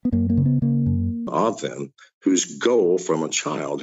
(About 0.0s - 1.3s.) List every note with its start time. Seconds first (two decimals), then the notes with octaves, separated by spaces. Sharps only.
0.05 B3
0.12 F#2 A#3
0.30 A#3
0.37 C#3
0.46 B3
0.62 C#3 A#3
0.86 F#2